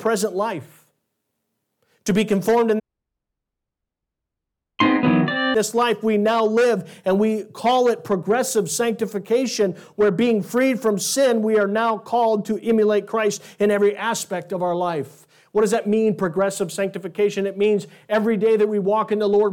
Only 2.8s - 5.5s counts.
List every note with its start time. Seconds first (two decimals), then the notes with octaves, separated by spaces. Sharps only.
4.80 G#3 B3 C4 D#4 C6
5.03 D#3 E3 F#3 B3
5.28 C4 D5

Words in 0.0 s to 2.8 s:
present life. To be conformed in